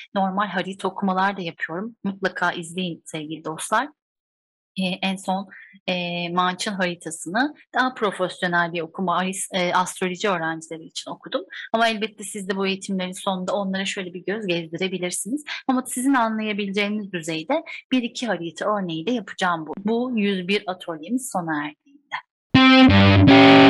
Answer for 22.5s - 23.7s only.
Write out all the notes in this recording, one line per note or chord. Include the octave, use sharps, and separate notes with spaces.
C4
G2
C#4 G4